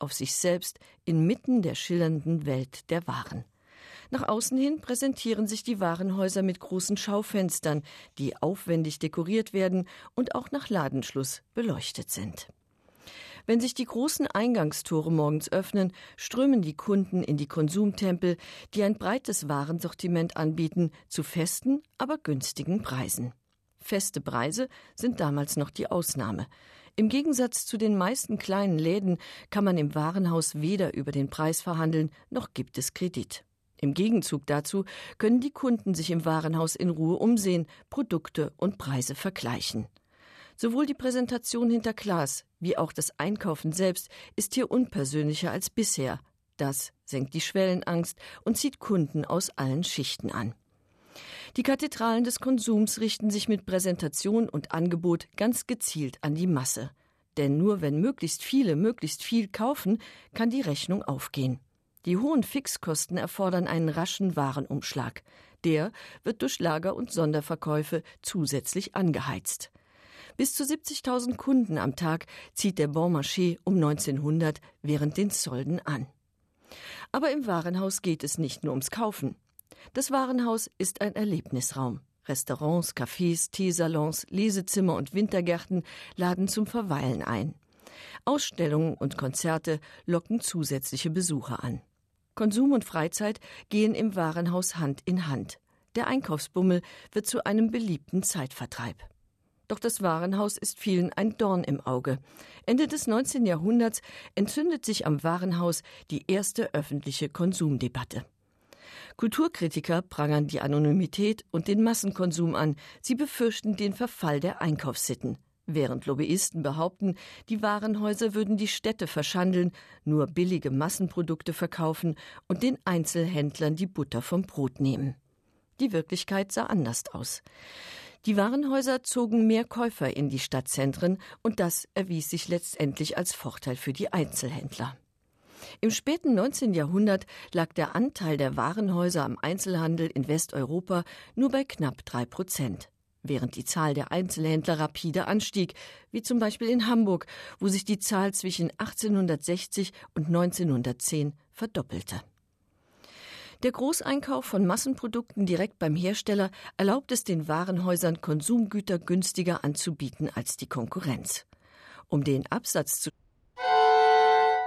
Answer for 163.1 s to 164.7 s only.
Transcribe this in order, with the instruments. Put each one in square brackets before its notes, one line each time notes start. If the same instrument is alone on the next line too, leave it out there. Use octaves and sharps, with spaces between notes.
[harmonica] A4 C5 A5 [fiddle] F#5 B5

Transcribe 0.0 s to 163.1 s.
auf sich selbst inmitten der schillernden Welt der Waren. Nach außen hin präsentieren sich die Warenhäuser mit großen Schaufenstern, die aufwendig dekoriert werden und auch nach Ladenschluss beleuchtet sind. Wenn sich die großen Eingangstore morgens öffnen, strömen die Kunden in die Konsumtempel, die ein breites Warensortiment anbieten, zu festen, aber günstigen Preisen. Feste Preise sind damals noch die Ausnahme. Im Gegensatz zu den meisten kleinen Läden kann man im Warenhaus weder über den Preis verhandeln, noch gibt es Kredit. Im Gegenzug dazu können die Kunden sich im Warenhaus in Ruhe umsehen, Produkte und Preise vergleichen. Sowohl die Präsentation hinter Glas wie auch das Einkaufen selbst ist hier unpersönlicher als bisher. Das senkt die Schwellenangst und zieht Kunden aus allen Schichten an. Die Kathedralen des Konsums richten sich mit Präsentation und Angebot ganz gezielt an die Masse. Denn nur wenn möglichst viele möglichst viel kaufen, kann die Rechnung aufgehen. Die hohen Fixkosten erfordern einen raschen Warenumschlag. Der wird durch Lager und Sonderverkäufe zusätzlich angeheizt. Bis zu 70.000 Kunden am Tag zieht der Bonmarché um 1900 während den Zolden an. Aber im Warenhaus geht es nicht nur ums Kaufen. Das Warenhaus ist ein Erlebnisraum. Restaurants, Cafés, Teesalons, Lesezimmer und Wintergärten laden zum Verweilen ein. Ausstellungen und Konzerte locken zusätzliche Besucher an. Konsum und Freizeit gehen im Warenhaus Hand in Hand. Der Einkaufsbummel wird zu einem beliebten Zeitvertreib. Doch das Warenhaus ist vielen ein Dorn im Auge. Ende des 19. Jahrhunderts entzündet sich am Warenhaus die erste öffentliche Konsumdebatte. Kulturkritiker prangern die Anonymität und den Massenkonsum an. Sie befürchten den Verfall der Einkaufssitten. Während Lobbyisten behaupten, die Warenhäuser würden die Städte verschandeln, nur billige Massenprodukte verkaufen und den Einzelhändlern die Butter vom Brot nehmen. Die Wirklichkeit sah anders aus. Die Warenhäuser zogen mehr Käufer in die Stadtzentren und das erwies sich letztendlich als Vorteil für die Einzelhändler. Im späten 19. Jahrhundert lag der Anteil der Warenhäuser am Einzelhandel in Westeuropa nur bei knapp drei Prozent, während die Zahl der Einzelhändler rapide anstieg, wie zum Beispiel in Hamburg, wo sich die Zahl zwischen 1860 und 1910 verdoppelte. Der Großeinkauf von Massenprodukten direkt beim Hersteller erlaubt es den Warenhäusern, Konsumgüter günstiger anzubieten als die Konkurrenz. Um den Absatz zu